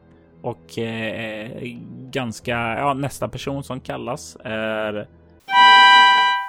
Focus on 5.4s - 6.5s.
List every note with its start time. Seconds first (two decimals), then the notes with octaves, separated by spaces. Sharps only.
5.53 G5 B5